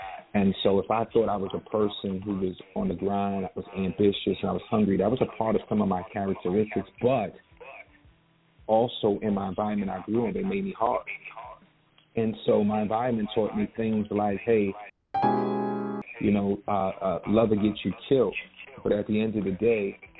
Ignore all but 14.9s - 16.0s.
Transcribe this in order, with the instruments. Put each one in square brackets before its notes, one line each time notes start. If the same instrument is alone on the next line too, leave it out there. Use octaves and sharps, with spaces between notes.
[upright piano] G5
[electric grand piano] B2 G#3 C#4 E4 G4 [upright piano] G#5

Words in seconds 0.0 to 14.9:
And so if I thought I was a person who was on the grind, I was ambitious, and I was hungry, that was a part of some of my characteristics. But also in my environment I grew in, they made me hard. And so my environment taught me things like, hey,